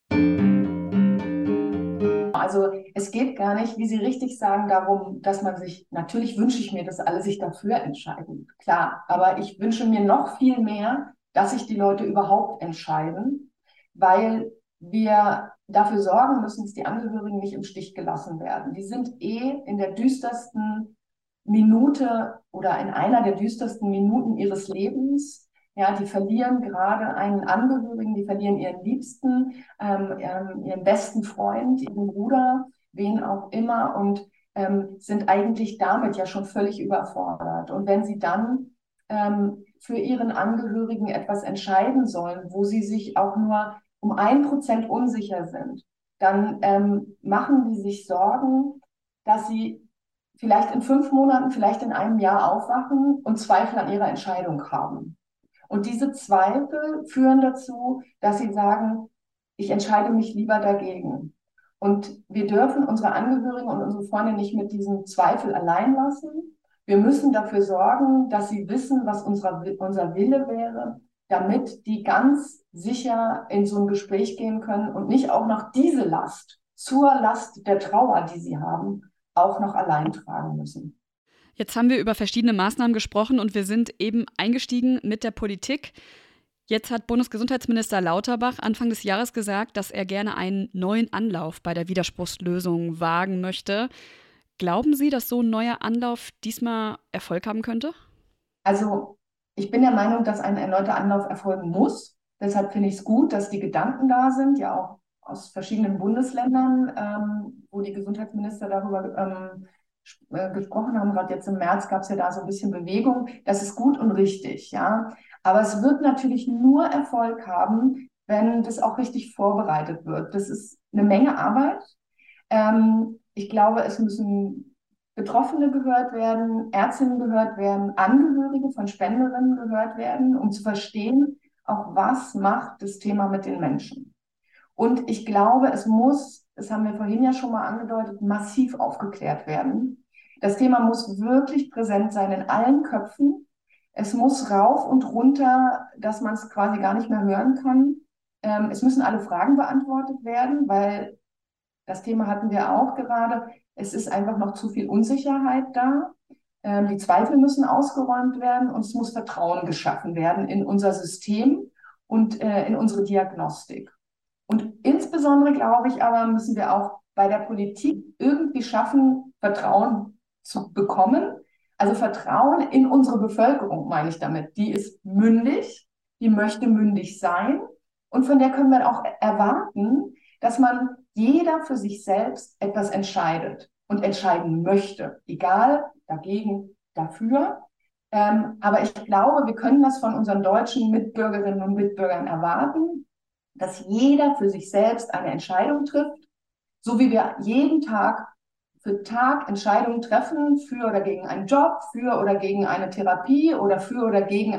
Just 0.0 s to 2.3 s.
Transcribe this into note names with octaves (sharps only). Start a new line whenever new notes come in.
F2 D4
C3 G3
F2
C3 G3
F2 D4
D#3 G#3
F2
D#3 G#3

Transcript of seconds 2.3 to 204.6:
also es geht gar nicht, wie Sie richtig sagen, darum, dass man sich, natürlich wünsche ich mir, dass alle sich dafür entscheiden, klar, aber ich wünsche mir noch viel mehr, dass sich die Leute überhaupt entscheiden, weil wir dafür sorgen müssen, dass die Angehörigen nicht im Stich gelassen werden. Die sind eh in der düstersten Minute oder in einer der düstersten Minuten ihres Lebens. Ja, die verlieren gerade einen Angehörigen, die verlieren ihren Liebsten, ähm, ihren besten Freund, ihren Bruder, wen auch immer und ähm, sind eigentlich damit ja schon völlig überfordert. Und wenn sie dann ähm, für ihren Angehörigen etwas entscheiden sollen, wo sie sich auch nur um ein Prozent unsicher sind, dann ähm, machen die sich Sorgen, dass sie vielleicht in fünf Monaten, vielleicht in einem Jahr aufwachen und Zweifel an ihrer Entscheidung haben. Und diese Zweifel führen dazu, dass sie sagen, ich entscheide mich lieber dagegen. Und wir dürfen unsere Angehörigen und unsere Freunde nicht mit diesem Zweifel allein lassen. Wir müssen dafür sorgen, dass sie wissen, was unser, unser Wille wäre, damit die ganz sicher in so ein Gespräch gehen können und nicht auch noch diese Last zur Last der Trauer, die sie haben, auch noch allein tragen müssen. Jetzt haben wir über verschiedene Maßnahmen gesprochen und wir sind eben eingestiegen mit der Politik. Jetzt hat Bundesgesundheitsminister Lauterbach Anfang des Jahres gesagt, dass er gerne einen neuen Anlauf bei der Widerspruchslösung wagen möchte. Glauben Sie, dass so ein neuer Anlauf diesmal Erfolg haben könnte? Also ich bin der Meinung, dass ein erneuter Anlauf erfolgen muss. Deshalb finde ich es gut, dass die Gedanken da sind, ja auch aus verschiedenen Bundesländern, ähm, wo die Gesundheitsminister darüber ähm, äh, gesprochen haben. Gerade jetzt im März gab es ja da so ein bisschen Bewegung. Das ist gut und richtig, ja. Aber es wird natürlich nur Erfolg haben, wenn das auch richtig vorbereitet wird. Das ist eine Menge Arbeit. Ähm, ich glaube, es müssen Betroffene gehört werden, Ärztinnen gehört werden, Angehörige von Spenderinnen gehört werden, um zu verstehen, auch was macht das Thema mit den Menschen. Und ich glaube, es muss, das haben wir vorhin ja schon mal angedeutet, massiv aufgeklärt werden. Das Thema muss wirklich präsent sein in allen Köpfen. Es muss rauf und runter, dass man es quasi gar nicht mehr hören kann. Ähm, es müssen alle Fragen beantwortet werden, weil das Thema hatten wir auch gerade. Es ist einfach noch zu viel Unsicherheit da. Ähm, die Zweifel müssen ausgeräumt werden und es muss Vertrauen geschaffen werden in unser System und äh, in unsere Diagnostik. Und insbesondere, glaube ich, aber müssen wir auch bei der Politik irgendwie schaffen, Vertrauen zu bekommen. Also Vertrauen in unsere Bevölkerung, meine ich damit. Die ist mündig, die möchte mündig sein. Und von der können wir auch erwarten, dass man jeder für sich selbst etwas entscheidet und entscheiden möchte, egal dagegen, dafür. Ähm, aber ich glaube, wir können das von unseren deutschen Mitbürgerinnen und Mitbürgern erwarten, dass jeder für sich selbst eine Entscheidung trifft, so wie wir jeden Tag für Tag Entscheidungen treffen für oder gegen einen Job, für oder gegen eine Therapie oder für oder gegen